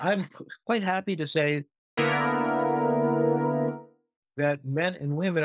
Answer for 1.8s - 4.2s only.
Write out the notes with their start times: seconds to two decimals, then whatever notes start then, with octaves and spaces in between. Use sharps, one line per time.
1.97 D3 A#3 B3 E4 A#4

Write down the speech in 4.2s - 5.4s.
that men and women